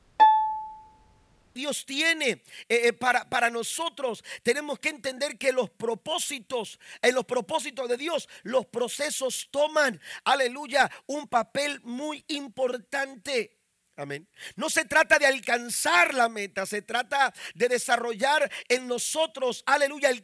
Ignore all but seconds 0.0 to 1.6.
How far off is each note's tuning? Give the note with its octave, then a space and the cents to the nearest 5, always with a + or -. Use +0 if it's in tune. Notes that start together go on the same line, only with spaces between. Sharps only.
A5 -25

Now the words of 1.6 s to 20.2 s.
Dios tiene para, para nosotros, tenemos que entender que los propósitos, en los propósitos de Dios, los procesos toman, aleluya, un papel muy importante. Amén. No se trata de alcanzar la meta, se trata de desarrollar en nosotros, aleluya, el